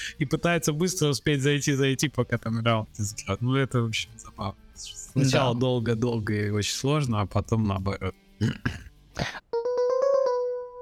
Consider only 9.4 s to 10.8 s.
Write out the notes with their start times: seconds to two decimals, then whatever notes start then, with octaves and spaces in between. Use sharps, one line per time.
9.53 A#4
9.65 B4
9.78 B4
9.90 C5
10.02 C#5
10.14 C5
10.26 B4